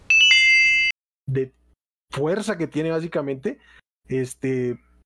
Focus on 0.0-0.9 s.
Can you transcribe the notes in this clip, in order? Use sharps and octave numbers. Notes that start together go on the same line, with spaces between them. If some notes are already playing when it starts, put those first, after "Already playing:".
E7
F#7
C7